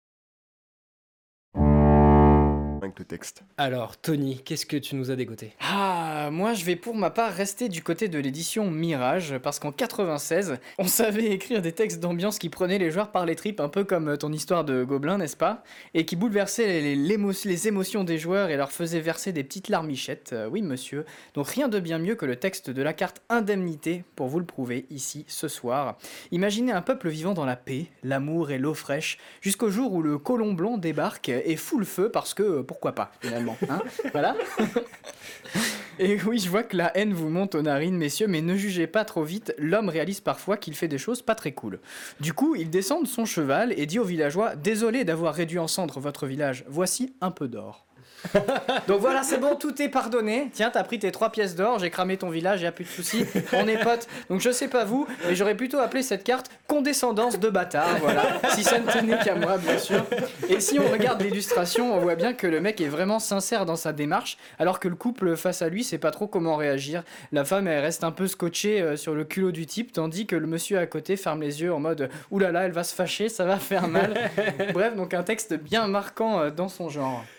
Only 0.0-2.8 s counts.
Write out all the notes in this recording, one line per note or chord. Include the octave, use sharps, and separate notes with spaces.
D2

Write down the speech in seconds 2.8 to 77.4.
avec le texte. Alors, Tony, qu'est-ce que tu nous as dégoté? Ah, moi je vais pour ma part rester du côté de l'édition Mirage, parce qu'en 96, on savait écrire des textes d'ambiance qui prenaient les joueurs par les tripes, un peu comme ton histoire de Gobelin, n'est-ce pas? Et qui bouleversaient les émotions des joueurs et leur faisaient verser des petites larmichettes, Euh, oui monsieur. Donc rien de bien mieux que le texte de la carte Indemnité pour vous le prouver ici ce soir. Imaginez un peuple vivant dans la paix, l'amour et l'eau fraîche, jusqu'au jour où le colon blanc débarque et fout le feu parce que euh, pourquoi pas finalement. Hein voilà. Et oui, je vois que la haine vous monte aux narines, messieurs, mais ne jugez pas trop vite, l'homme réalise parfois qu'il fait des choses pas très cool. Du coup, il descend de son cheval et dit aux villageois Désolé d'avoir réduit en cendres votre village, voici un peu d'or. Donc voilà, c'est bon, tout est pardonné. Tiens, t'as pris tes trois pièces d'or, j'ai cramé ton village, y a plus de soucis, on est potes. Donc je sais pas vous, mais j'aurais plutôt appelé cette carte condescendance de bâtard, voilà. Si ça ne tenait qu'à moi, bien sûr. Et si on regarde l'illustration, on voit bien que le mec est vraiment sincère dans sa démarche, alors que le couple face à lui sait pas trop comment réagir. La femme, elle reste un peu scotchée euh, sur le culot du type, tandis que le monsieur à côté ferme les yeux en mode oulala, elle va se fâcher, ça va faire mal. Bref, donc un texte bien marquant euh, dans son genre.